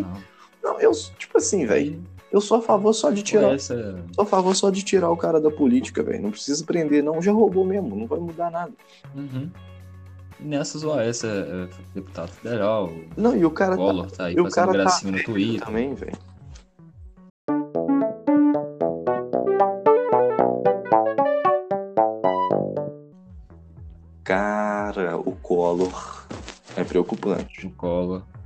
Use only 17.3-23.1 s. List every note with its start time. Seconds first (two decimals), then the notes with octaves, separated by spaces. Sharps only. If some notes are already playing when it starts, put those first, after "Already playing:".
17.48 D3 D4
17.75 E2
17.88 C#4
18.01 A3
18.27 C#4 D4
18.54 D3
18.81 E2
19.06 B2 F#4
19.33 B1
19.46 G4
19.60 G3
19.86 D4 A4
19.97 B4
20.09 B2 A4
20.19 B4
20.30 A4
20.39 B1
20.65 G3 B4
20.85 B4
20.92 A2
21.06 C#5
21.18 C#4
21.25 D5
21.45 F#4
21.71 G3
21.97 A2
22.24 F#2 B5
22.51 G1
22.77 D3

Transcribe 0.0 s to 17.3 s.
Não. Não, eu, tipo assim, velho. Eu sou a favor só de tirar. Essa, Sou a favor só de tirar o cara da política, velho. Não precisa prender, não. Já roubou mesmo, não vai mudar nada. Uhum. E nessas, AS é, deputado federal, Não, e o cara tá Collor tá aí e o cara tá gracinha no Twitter. também, velho.